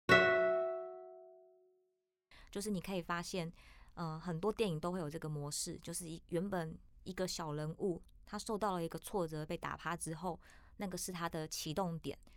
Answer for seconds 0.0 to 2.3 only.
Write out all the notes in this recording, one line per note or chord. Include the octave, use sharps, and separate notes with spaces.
F#4 E5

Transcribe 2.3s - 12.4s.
就是你可以发现，呃，很多电影都会有这个模式，就是一原本一个小人物，他受到了一个挫折，被打趴之后。那个是他的启动点，